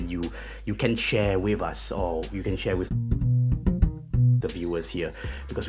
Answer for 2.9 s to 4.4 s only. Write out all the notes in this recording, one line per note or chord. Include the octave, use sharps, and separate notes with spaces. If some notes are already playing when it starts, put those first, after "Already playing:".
A#2
C#3
B2
D#3
F3
D#3
B2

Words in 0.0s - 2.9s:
you you can share with us, or you can share with